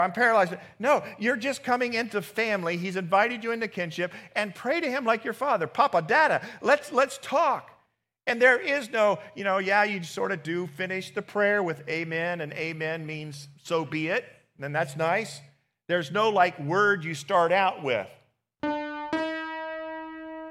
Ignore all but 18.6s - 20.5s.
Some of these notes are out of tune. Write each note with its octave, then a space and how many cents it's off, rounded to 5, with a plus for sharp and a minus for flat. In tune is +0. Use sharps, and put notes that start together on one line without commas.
D4 +20
D#4 +40